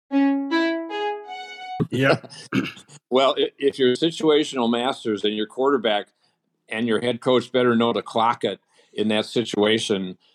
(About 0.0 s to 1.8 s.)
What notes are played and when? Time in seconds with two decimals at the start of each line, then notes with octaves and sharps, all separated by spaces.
0.11 C#4
0.51 E4
0.90 G#4
1.29 F#5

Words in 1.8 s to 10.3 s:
Yeah. well, if you're situational masters and your quarterback and your head coach better know to clock it in that situation